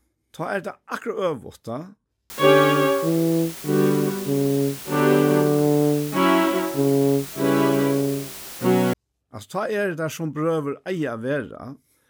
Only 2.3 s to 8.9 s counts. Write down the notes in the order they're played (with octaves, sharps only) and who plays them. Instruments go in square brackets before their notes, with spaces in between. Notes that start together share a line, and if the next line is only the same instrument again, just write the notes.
[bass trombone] D3 [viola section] C#4 G4 C#5
[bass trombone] E3
[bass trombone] D3 [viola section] G3 B3 F#4
[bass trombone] C#3
[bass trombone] D3 [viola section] F#3 B3 D4 G4
[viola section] F#3 C#4 E4
[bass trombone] C#3
[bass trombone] C#3 [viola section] G3 C#4 E4 G4 B4
[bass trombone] B2 [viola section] F#3 C#4